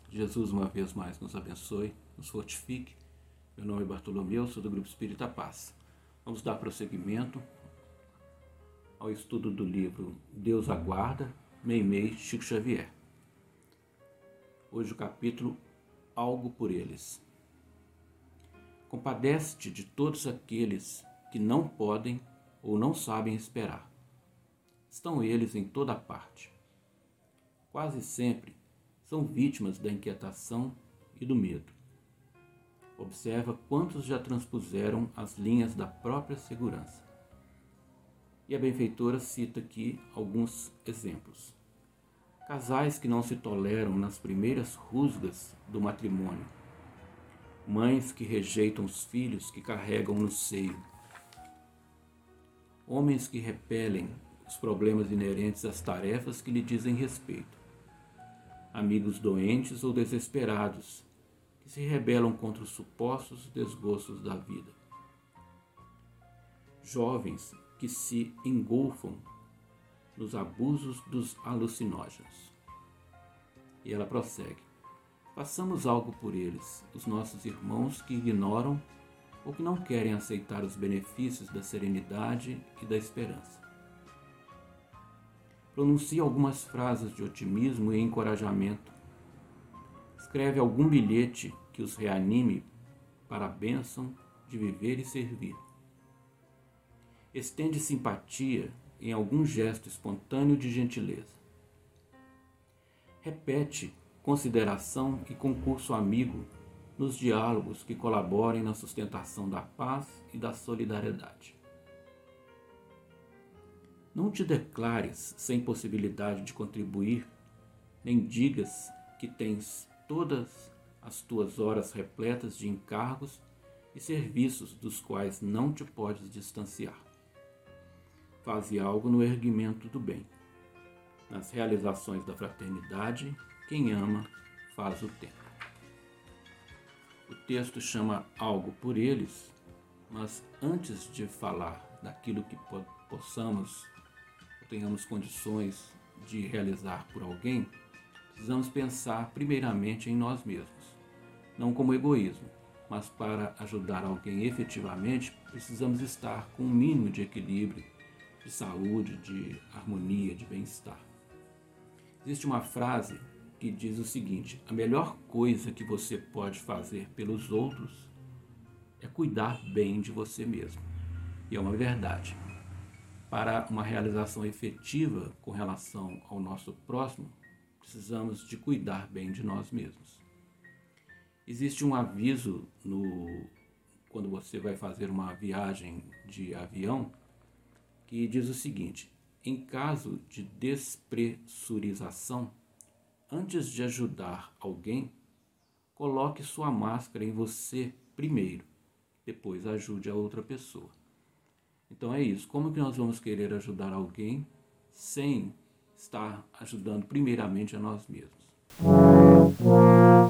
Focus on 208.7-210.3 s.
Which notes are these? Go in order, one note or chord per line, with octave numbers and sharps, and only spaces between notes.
F#2 C#3 E3
A#2 F3 A#3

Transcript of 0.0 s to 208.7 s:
Jesus, uma vez mais, nos abençoe, nos fortifique. Meu nome é Bartolomeu, sou do Grupo Espírita Paz. Vamos dar prosseguimento ao estudo do livro Deus Aguarda, Meimei Chico Xavier. Hoje o capítulo Algo por Eles. Compadece-te de todos aqueles que não podem ou não sabem esperar. Estão eles em toda parte quase sempre são vítimas da inquietação e do medo. Observa quantos já transpuseram as linhas da própria segurança. E a benfeitora cita aqui alguns exemplos. Casais que não se toleram nas primeiras rusgas do matrimônio. Mães que rejeitam os filhos que carregam no seio. Homens que repelem os problemas inerentes às tarefas que lhe dizem respeito amigos doentes ou desesperados, que se rebelam contra os supostos desgostos da vida. Jovens que se engolfam nos abusos dos alucinógenos. E ela prossegue: Façamos algo por eles, os nossos irmãos que ignoram ou que não querem aceitar os benefícios da serenidade e da esperança pronuncia algumas frases de otimismo e encorajamento. Escreve algum bilhete que os reanime para a bênção de viver e servir. Estende simpatia em algum gesto espontâneo de gentileza. Repete consideração e concurso amigo nos diálogos que colaborem na sustentação da paz e da solidariedade. Não te declares sem possibilidade de contribuir, nem digas que tens todas as tuas horas repletas de encargos e serviços dos quais não te podes distanciar. Faze algo no erguimento do bem. Nas realizações da fraternidade, quem ama faz o tempo. O texto chama algo por eles, mas antes de falar daquilo que possamos tenhamos condições de realizar por alguém, precisamos pensar primeiramente em nós mesmos. Não como egoísmo, mas para ajudar alguém efetivamente, precisamos estar com um mínimo de equilíbrio, de saúde, de harmonia, de bem-estar. Existe uma frase que diz o seguinte: a melhor coisa que você pode fazer pelos outros é cuidar bem de você mesmo. E é uma verdade para uma realização efetiva com relação ao nosso próximo, precisamos de cuidar bem de nós mesmos. Existe um aviso no quando você vai fazer uma viagem de avião que diz o seguinte: em caso de despressurização, antes de ajudar alguém, coloque sua máscara em você primeiro, depois ajude a outra pessoa. Então é isso. Como que nós vamos querer ajudar alguém sem estar ajudando primeiramente a nós mesmos?